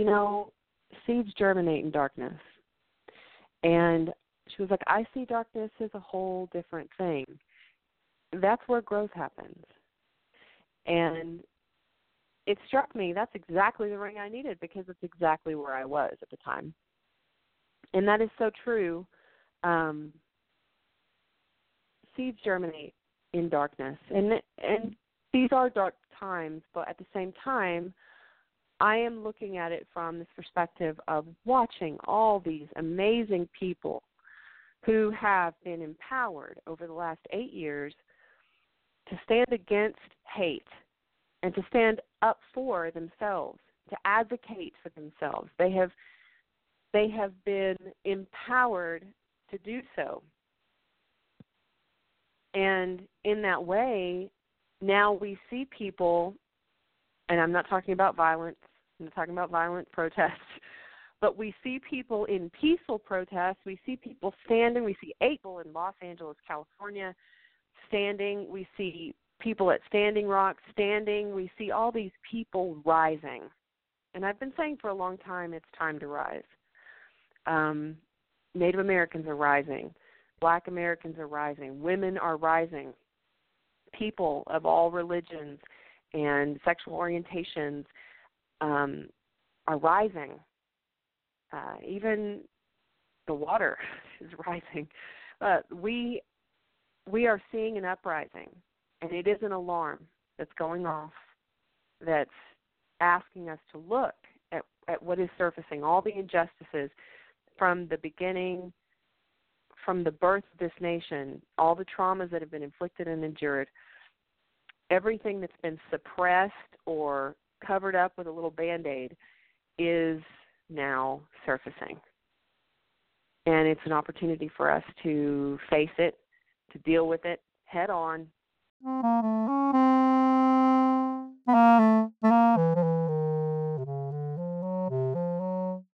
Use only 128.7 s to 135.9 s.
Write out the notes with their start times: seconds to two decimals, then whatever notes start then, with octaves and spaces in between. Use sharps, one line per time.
128.83 C4
129.03 A#3
129.22 A3
129.48 C#4
129.73 C4
131.48 B3
131.54 A#3
131.79 A3
132.24 A3
132.31 A#3
132.57 E3
132.76 F3
132.83 E3
133.08 D#3
133.78 C3
133.85 C#3
134.11 D3
134.37 F3
134.63 F#3
134.90 C3
135.15 F3
135.40 F#3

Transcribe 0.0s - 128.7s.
know, seeds germinate in darkness. And she was like, I see darkness as a whole different thing. That's where growth happens. And it struck me that's exactly the ring I needed because it's exactly where I was at the time and that is so true. Um, seeds germinate in darkness, and and these are dark times, but at the same time, I am looking at it from this perspective of watching all these amazing people who have been empowered over the last eight years to stand against hate and to stand up for themselves, to advocate for themselves. They have they have been empowered to do so. And in that way, now we see people, and I'm not talking about violence, I'm not talking about violent protests, but we see people in peaceful protests. We see people standing. We see April in Los Angeles, California, standing. We see people at Standing Rock standing. We see all these people rising. And I've been saying for a long time it's time to rise um, Native Americans are rising, Black Americans are rising, women are rising, people of all religions and sexual orientations um, are rising. Uh, even the water is rising. Uh, we we are seeing an uprising, and it is an alarm that's going off that's asking us to look at, at what is surfacing, all the injustices from the beginning, from the birth of this nation, all the traumas that have been inflicted and endured, everything that's been suppressed or covered up with a little band aid is now surfacing. And it's an opportunity for us to face it, to deal with it head on,